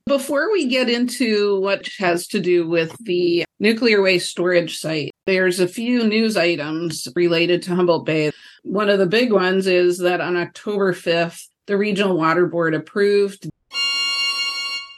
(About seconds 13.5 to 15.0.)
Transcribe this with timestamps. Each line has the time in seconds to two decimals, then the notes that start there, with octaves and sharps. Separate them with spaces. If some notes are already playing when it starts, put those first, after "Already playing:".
13.73 C#6 F6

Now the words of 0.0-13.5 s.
Before we get into what has to do with the nuclear waste storage site, there's a few news items related to Humboldt Bay. One of the big ones is that on October 5th, the Regional Water Board approved